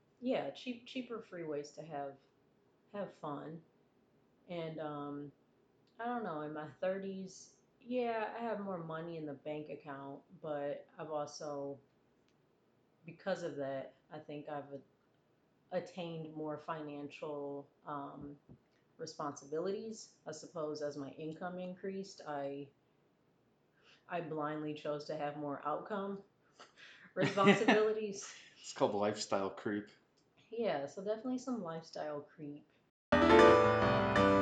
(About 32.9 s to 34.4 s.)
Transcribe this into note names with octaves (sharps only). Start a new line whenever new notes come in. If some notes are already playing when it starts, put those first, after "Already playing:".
E2 D4
E4
A3 F4 A4
B4 D5
A2
A2
C2
C2
G2 B4 D5